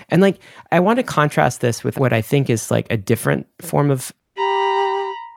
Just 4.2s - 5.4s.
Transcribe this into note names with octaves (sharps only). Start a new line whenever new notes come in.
G4 A#5 B5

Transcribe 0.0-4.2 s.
And like, I want to contrast this with what I think is like a different form of